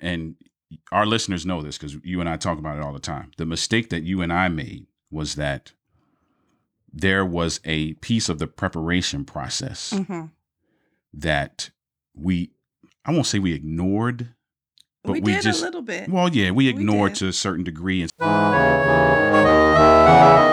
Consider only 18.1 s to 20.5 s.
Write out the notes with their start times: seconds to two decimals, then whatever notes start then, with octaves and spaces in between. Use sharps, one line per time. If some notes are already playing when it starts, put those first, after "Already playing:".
18.21 G#2 E3 B4
18.51 D#2 C#3 E3 C#5
18.82 D#2 C#3 E3
19.12 G#2 D#3
19.33 C#5
19.44 D#2 D#3 D#5
19.75 D#2 D#3 E5
20.05 E2 C#3 E3 F#5
20.21 E5
20.36 D#3 D#5